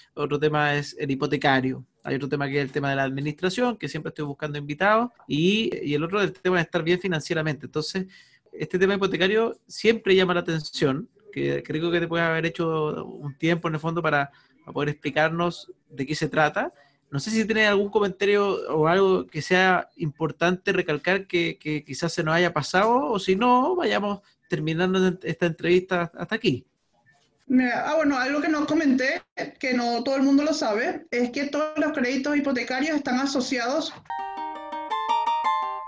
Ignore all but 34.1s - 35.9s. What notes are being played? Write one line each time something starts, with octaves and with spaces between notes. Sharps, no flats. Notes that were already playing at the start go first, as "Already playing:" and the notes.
Already playing: G5 A#5
G4
D#4
D5
D#4
A4 A5 C6
D#5 A#5 D6
D#5 A#5 D6
D#5 A5 C6
G4